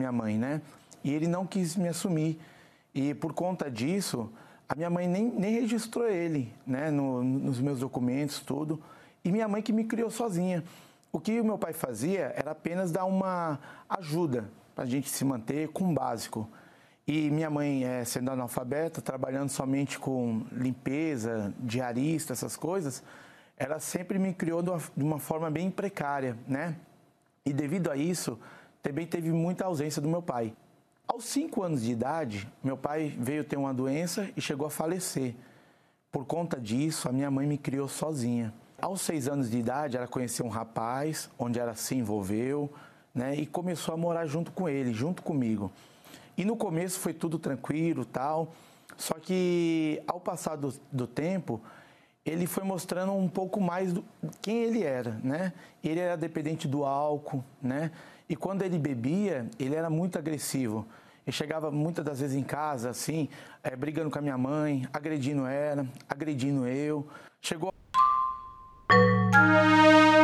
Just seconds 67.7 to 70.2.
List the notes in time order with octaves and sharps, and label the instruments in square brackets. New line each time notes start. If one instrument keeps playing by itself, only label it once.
[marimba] C6 D6
A2 F#3 B4
[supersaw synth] D#4 [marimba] G#5 F6 G#6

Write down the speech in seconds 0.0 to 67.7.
minha mãe, né? E ele não quis me assumir. E por conta disso, a minha mãe nem, nem registrou ele né, no, nos meus documentos, tudo. E minha mãe que me criou sozinha. O que o meu pai fazia era apenas dar uma ajuda para a gente se manter com o básico. E minha mãe, é, sendo analfabeta, trabalhando somente com limpeza, diarista, essas coisas, ela sempre me criou de uma, de uma forma bem precária, né? E devido a isso, também teve muita ausência do meu pai. Aos cinco anos de idade, meu pai veio ter uma doença e chegou a falecer. Por conta disso, a minha mãe me criou sozinha. Aos seis anos de idade, ela conheceu um rapaz, onde ela se envolveu, né? E começou a morar junto com ele, junto comigo. E no começo foi tudo tranquilo, tal. Só que ao passar do, do tempo, ele foi mostrando um pouco mais do quem ele era, né? Ele era dependente do álcool, né? E quando ele bebia, ele era muito agressivo. Ele chegava muitas das vezes em casa, assim, é, brigando com a minha mãe, agredindo ela, agredindo eu. Chegou